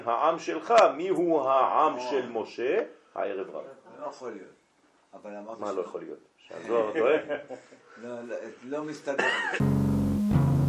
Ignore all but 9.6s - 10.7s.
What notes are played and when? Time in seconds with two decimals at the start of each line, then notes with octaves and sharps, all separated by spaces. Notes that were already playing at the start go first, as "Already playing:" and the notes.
Already playing: F#1 C#3 G#3
10.31 F#1 E2 C#3